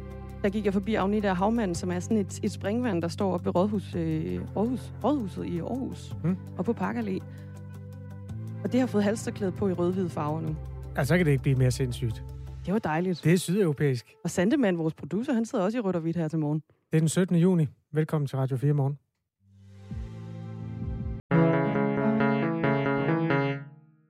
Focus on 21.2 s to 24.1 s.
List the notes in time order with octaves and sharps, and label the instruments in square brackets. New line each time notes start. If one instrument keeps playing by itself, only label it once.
[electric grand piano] C#3 [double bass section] E3
[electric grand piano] C#3
[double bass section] G#3
[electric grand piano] C#3
[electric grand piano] C#3 [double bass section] A3
[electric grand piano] C#3
E3
[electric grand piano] C#3 [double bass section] A3
[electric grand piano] C#3
[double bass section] D#3
[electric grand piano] E3
C#3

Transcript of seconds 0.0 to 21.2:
der gik jeg forbi Agnita Havmand, som er sådan et, et springvand, der står oppe ved Rådhus, øh, Rådhus, Rådhuset i Aarhus, Mm. og på Park Allé. Og det har fået halsterklæde på i rød-hvide farver nu. Altså, så kan det ikke blive mere sindssygt. Det var dejligt. Det er sydeuropæisk. Og Sandemand, vores producer, han sidder også i rødt og hvidt her til morgen. Det er den 17. juni. Velkommen til Radio 4 morgen.